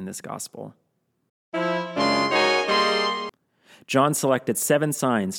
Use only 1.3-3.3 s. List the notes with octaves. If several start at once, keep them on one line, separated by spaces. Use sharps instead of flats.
F3 E4
F#2 C#3 G#3 D4 F4 C6
D#4 F#4 A#4 C#5 D#5 G#5
G3 A#3 G#4 D#5 C6